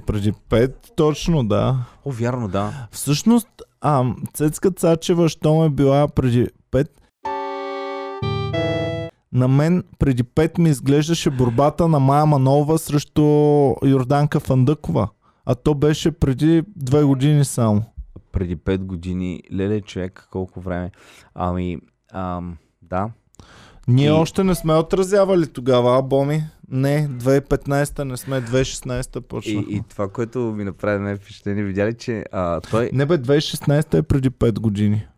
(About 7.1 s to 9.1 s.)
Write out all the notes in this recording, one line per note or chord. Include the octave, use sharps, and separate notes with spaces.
C#4 G4 A5
F2 A2 D3 G4
G#2 D#3 E3 E5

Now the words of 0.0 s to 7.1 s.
Преди 5, точно, да. О, вярно, да. Всъщност, а, Цецка Цачева, що е била преди 5,